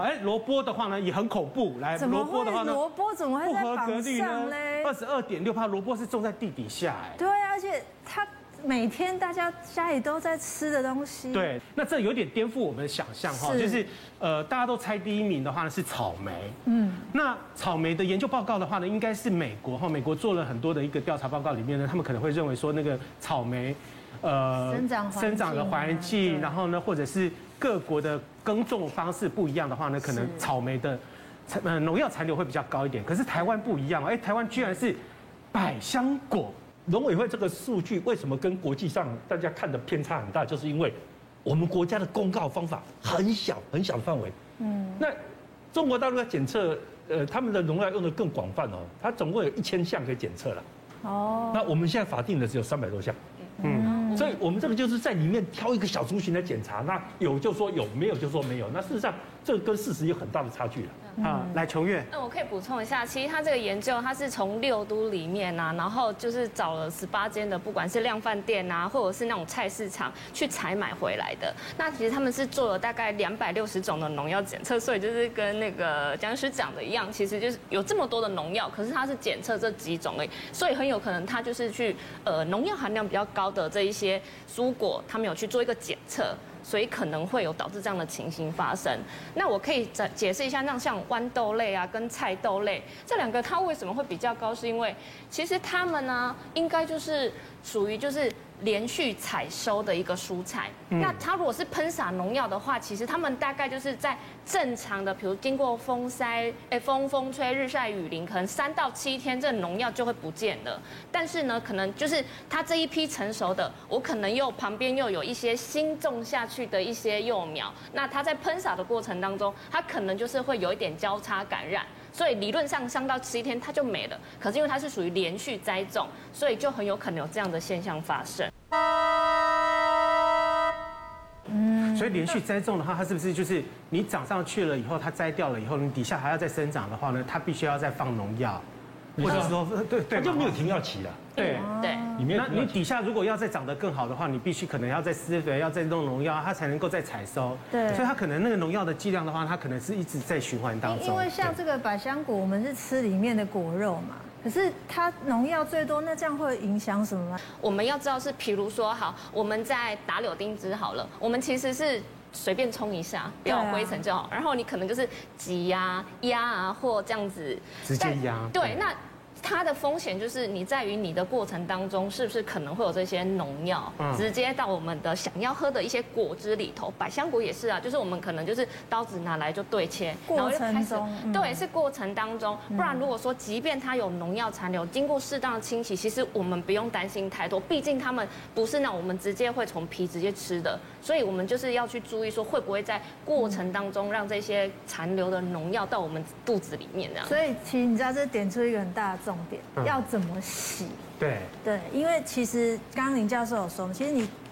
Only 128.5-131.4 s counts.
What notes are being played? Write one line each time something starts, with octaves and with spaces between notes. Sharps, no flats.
D#4 E5 A#5 B5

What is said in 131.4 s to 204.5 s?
嗯，所以连续栽种的话，它是不是就是你长上去了以后，它摘掉了以后，你底下还要再生长的话呢？它必须要再放农药，或者说对对，它就没有停药期了。对对，那你底下如果要再长得更好的话，你必须可能要再施肥，要再弄农药，它才能够再采收。对，所以它可能那个农药的剂量的话，它可能是一直在循环当中。因为像这个百香果，我们是吃里面的果肉嘛，可是它农药最多，那这样会影响什么吗？我们要知道是，比如说好，我们在打柳丁汁好了，我们其实是随便冲一下，不要有灰尘就好。然后你可能就是挤呀、压啊，或这样子直接压。对，那。它的风险就是你在于你的过程当中，是不是可能会有这些农药直接到我们的想要喝的一些果汁里头？百香果也是啊，就是我们可能就是刀子拿来就对切，过程中，对，是过程当中。不然如果说即便它有农药残留，经过适当的清洗，其实我们不用担心太多，毕竟它们不是那我们直接会从皮直接吃的，所以我们就是要去注意说会不会在过程当中让这些残留的农药到我们肚子里面这样。所以其实你知道这点出一个很大的重点，要怎么洗？对对，因为其实刚刚林教授有说，其实你